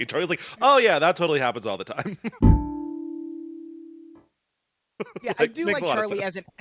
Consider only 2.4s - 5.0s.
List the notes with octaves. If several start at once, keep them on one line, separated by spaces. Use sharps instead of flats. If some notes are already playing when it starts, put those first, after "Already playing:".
D4 E4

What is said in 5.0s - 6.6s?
Yeah, I do like a lot of Charlie as an